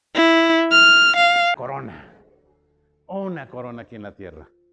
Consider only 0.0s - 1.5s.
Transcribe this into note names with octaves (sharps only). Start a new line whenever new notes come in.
E4
F6
F5